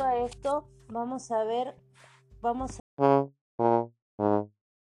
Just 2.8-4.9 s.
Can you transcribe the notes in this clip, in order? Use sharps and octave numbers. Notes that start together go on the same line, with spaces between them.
C#3
A#2
G#2